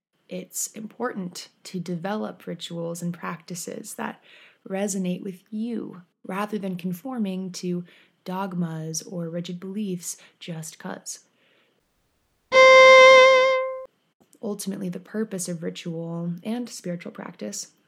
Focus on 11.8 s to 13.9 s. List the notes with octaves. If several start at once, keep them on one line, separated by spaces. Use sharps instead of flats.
C5